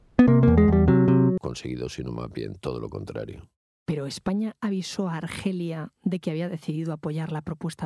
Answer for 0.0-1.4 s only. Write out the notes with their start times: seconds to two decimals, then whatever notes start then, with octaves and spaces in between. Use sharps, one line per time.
0.19 B3
0.27 C3 A#3
0.43 E2 A#3
0.58 G#3
0.68 E2 G3
0.88 C3 F#3
1.08 C3